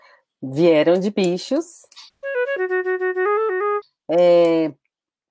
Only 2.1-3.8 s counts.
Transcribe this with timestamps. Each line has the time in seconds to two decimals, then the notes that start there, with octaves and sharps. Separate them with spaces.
2.23 C#5
2.35 B4
2.46 C#5
2.58 F#4
2.69 F#4
2.84 F#4
2.99 F#4
3.15 F#4
3.25 G#4
3.37 A4
3.49 F#4
3.60 G#4